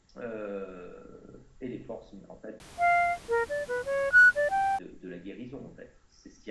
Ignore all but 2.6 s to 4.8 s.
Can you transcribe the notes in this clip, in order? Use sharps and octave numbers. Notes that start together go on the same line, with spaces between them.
F5
A#4
D5
B4
C#5
F#6
D5
G5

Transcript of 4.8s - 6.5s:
de, la guérison, en fait. C'est ce qui